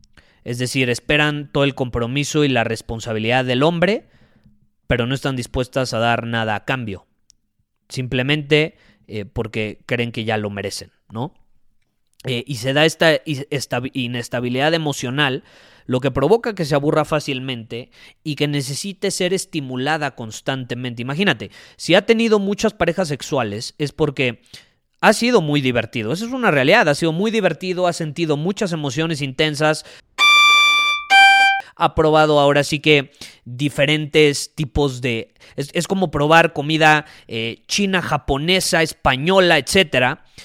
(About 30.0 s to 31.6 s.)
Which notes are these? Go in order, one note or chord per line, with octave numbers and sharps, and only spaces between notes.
D6
G5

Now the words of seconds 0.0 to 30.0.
Es decir, esperan todo el compromiso y la responsabilidad del hombre, pero no están dispuestas a dar nada a cambio. Simplemente eh, porque creen que ya lo merecen, ¿no? Eh, y se da esta inestabilidad emocional, lo que provoca que se aburra fácilmente y que necesite ser estimulada constantemente. Imagínate, si ha tenido muchas parejas sexuales es porque ha sido muy divertido, eso es una realidad, ha sido muy divertido, ha sentido muchas emociones intensas,